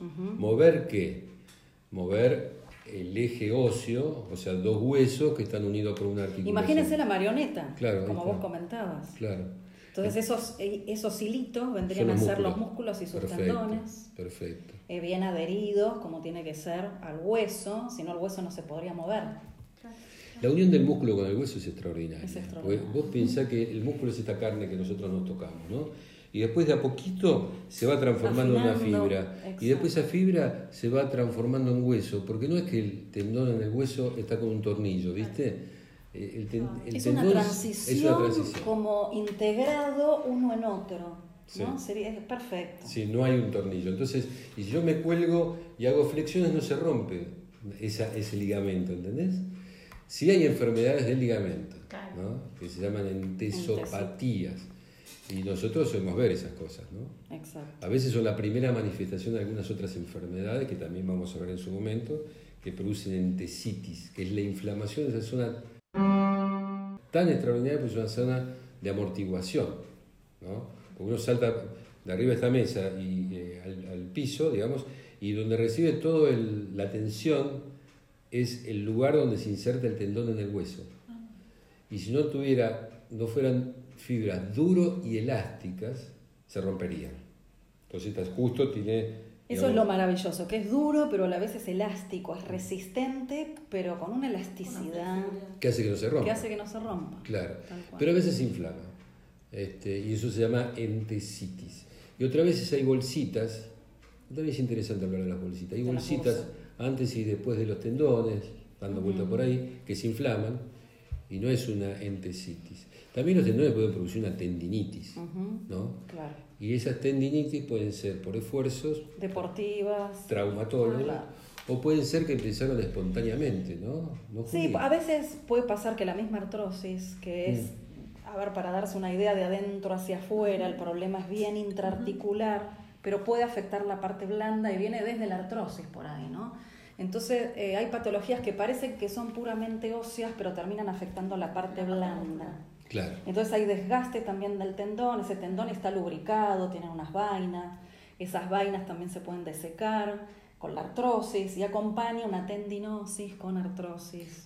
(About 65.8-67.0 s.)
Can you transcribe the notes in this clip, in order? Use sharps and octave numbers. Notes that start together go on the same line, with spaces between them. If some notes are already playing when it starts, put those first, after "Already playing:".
G3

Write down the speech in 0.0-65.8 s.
¿Mover qué? Mover el eje óseo, o sea, dos huesos que están unidos por una articulación. imagínense la marioneta, Claro, como vos comentabas. Claro. Entonces esos, eh, esos hilitos vendrían a ser los músculos. y sus Perfecto, tendones, Perfecto. eh, bien adheridos, como tiene que ser al hueso, si no el hueso no se podría mover. La unión del músculo con el hueso es extraordinaria. Es extraordinaria. Porque Vos pensás que el músculo es esta carne que nosotros nos tocamos, ¿no? Y después de a poquito se va transformando en una fibra. exacto. Y después esa fibra se va transformando en hueso. Porque no es que el tendón en el hueso está con un tornillo, ¿viste? Eh, El, ten- el es, una es una transición. como integrado uno en otro. ¿no? Sí. Sería, es perfecto. Sí, no hay un tornillo. Entonces, y si yo me cuelgo y hago flexiones, no se rompe esa- ese ligamento, ¿entendés? Sí hay enfermedades del ligamento, Claro. ¿no? que se llaman entesopatías. Y nosotros solemos ver esas cosas, ¿no? Exacto. A veces son la primera manifestación de algunas otras enfermedades que también vamos a ver en su momento, que producen entesitis, que es la inflamación de esa zona